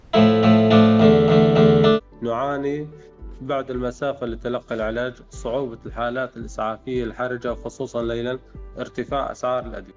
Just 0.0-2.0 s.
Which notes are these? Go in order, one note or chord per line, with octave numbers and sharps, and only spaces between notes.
A2 F3 A3 E4
A2 F3 A3
A2 F3 A3 D4
E2 D3 A3
E2 D3 A3
E2 D3 A3
A3 D4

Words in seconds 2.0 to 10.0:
نعاني بعد المسافة لتلقي العلاج صعوبة الحالات الإسعافية الحرجة خصوصا ليلا ارتفاع أسعار الأدوية.